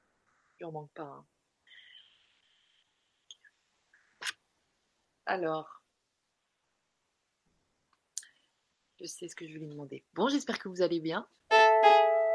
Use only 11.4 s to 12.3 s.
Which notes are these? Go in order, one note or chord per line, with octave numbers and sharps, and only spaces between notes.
A4 E5
G#4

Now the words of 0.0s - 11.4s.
il en manque pas. hein. Alors, je sais ce que je lui demander. Bon, j'espère que vous allez bien.